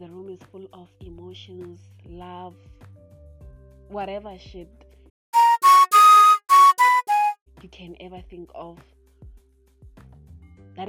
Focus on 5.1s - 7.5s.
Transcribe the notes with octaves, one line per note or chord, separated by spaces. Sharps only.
A#5
C#6
D#6
C#6
B5
G#5